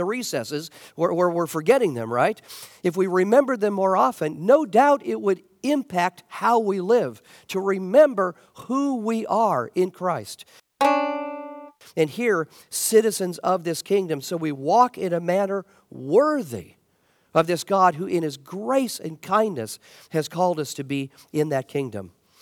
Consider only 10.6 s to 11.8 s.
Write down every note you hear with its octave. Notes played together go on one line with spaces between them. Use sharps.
C#4 D4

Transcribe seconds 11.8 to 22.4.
And here, citizens of this kingdom, so we walk in a manner worthy of this God who, in his grace and kindness, has called us to be in that kingdom.